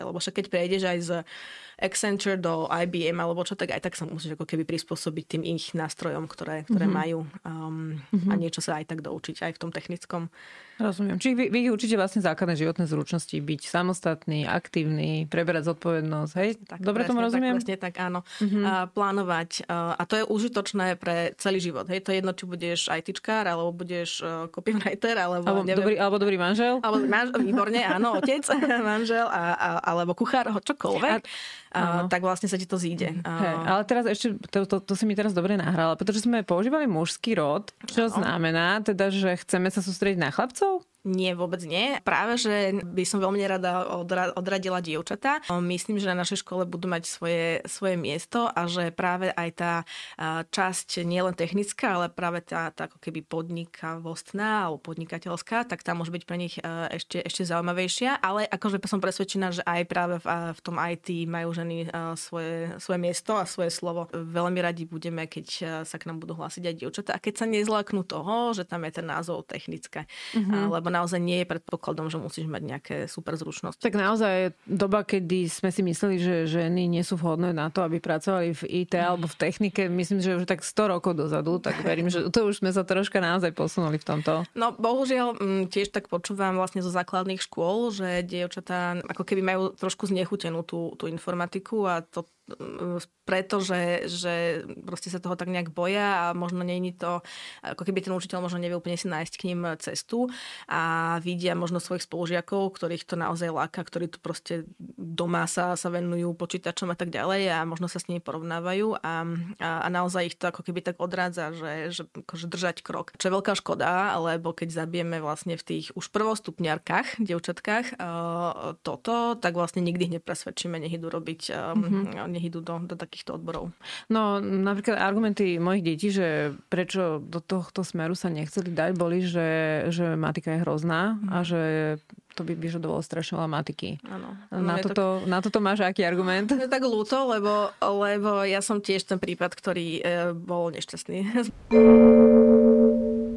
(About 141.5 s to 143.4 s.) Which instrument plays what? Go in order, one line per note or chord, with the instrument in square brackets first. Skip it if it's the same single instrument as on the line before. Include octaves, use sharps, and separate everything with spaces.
[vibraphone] A#3 A4 C5 D5